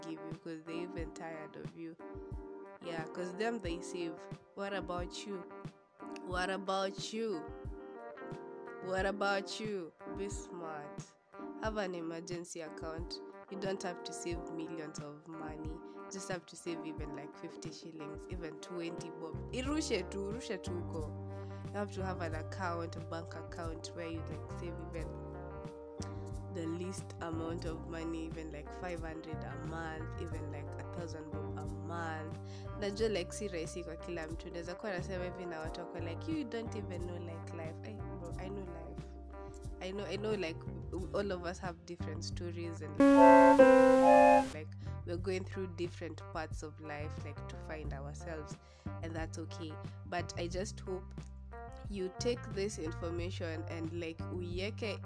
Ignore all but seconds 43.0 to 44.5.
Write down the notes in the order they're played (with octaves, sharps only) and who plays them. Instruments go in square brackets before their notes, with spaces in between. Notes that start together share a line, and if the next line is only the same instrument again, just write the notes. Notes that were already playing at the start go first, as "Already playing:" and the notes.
Already playing: [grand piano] C#4
[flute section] C5 E5 A5
[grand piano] C4 [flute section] B4
[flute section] D5 F5 G#5